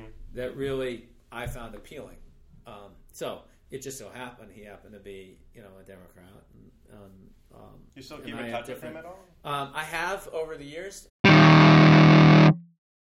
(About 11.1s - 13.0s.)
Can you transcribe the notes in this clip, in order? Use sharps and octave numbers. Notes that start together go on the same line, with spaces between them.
D#3 G3